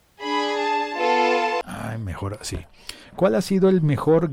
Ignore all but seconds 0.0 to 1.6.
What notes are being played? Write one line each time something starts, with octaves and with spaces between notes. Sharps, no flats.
D4 G#4 B5
A5
B3 F4 A4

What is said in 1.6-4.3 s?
Ay, mejor así. ¿Cuál ha sido el mejor